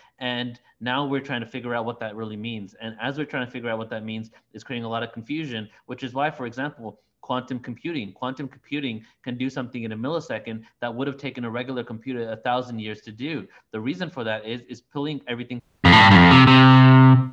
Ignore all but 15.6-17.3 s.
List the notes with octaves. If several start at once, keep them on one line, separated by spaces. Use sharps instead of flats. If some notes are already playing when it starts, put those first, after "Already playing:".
F2
A2
G2
G2
F2
C3
C3